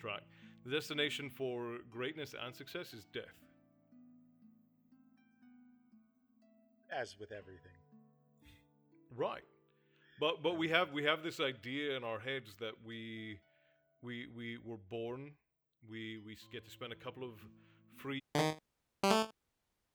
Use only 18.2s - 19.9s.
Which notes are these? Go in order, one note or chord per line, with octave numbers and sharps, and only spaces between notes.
D3
D#3
G3
A3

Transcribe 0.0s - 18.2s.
track the destination for greatness and success is death. As with everything. Right. But but we have we have this idea in our heads that we we we were born we we get to spend a couple of free